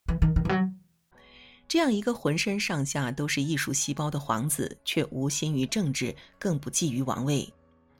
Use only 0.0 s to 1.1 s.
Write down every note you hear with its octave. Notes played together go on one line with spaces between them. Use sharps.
E3
D#3
D#3
E3
F#3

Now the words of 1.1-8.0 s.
这样一个浑身上下都是艺术细胞的皇子，却无心于政治，更不觊觎王位。